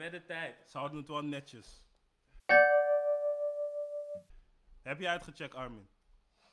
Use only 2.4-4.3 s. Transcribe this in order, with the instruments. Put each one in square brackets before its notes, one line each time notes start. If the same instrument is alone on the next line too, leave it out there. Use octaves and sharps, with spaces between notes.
[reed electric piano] D5 [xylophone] F#5 G6 A6